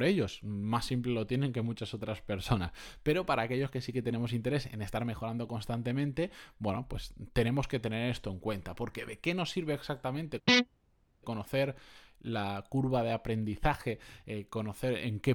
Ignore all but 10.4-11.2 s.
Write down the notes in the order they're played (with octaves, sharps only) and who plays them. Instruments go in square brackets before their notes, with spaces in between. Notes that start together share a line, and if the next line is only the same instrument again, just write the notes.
[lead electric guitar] B3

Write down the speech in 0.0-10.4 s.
ellos. Más simple lo tienen que muchas otras personas. Pero para aquellos que sí que tenemos interés en estar mejorando constantemente, bueno, pues tenemos que tener esto en cuenta. Porque ¿de qué nos sirve exactamente